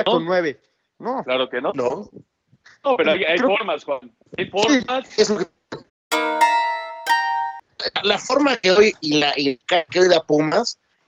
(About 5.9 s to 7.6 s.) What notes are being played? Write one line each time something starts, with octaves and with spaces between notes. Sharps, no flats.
A#3 D#4 B4
E5 F5 A5 A#5
G5 A#5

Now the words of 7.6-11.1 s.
la forma que hoy y la y que hoy da Pumas